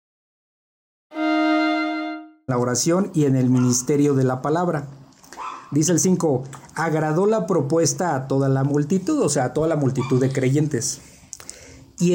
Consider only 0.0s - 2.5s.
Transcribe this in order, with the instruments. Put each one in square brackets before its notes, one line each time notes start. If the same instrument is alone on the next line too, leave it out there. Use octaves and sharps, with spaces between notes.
[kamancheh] D#4 F5